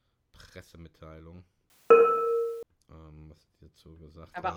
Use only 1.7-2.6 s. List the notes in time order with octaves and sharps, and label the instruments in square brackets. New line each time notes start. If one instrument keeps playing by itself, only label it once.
[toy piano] A#4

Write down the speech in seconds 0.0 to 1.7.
Pressemitteilung,